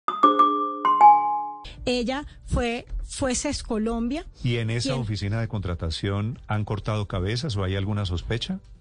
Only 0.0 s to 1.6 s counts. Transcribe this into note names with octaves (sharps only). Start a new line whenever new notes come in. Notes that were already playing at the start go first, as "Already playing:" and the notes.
D#6
D4 G#4 C5 D6
D6
C6
G#5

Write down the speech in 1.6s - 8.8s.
Ella fue, fue CES Colombia. ¿Y en esa oficina de contratación han cortado cabezas o hay alguna sospecha?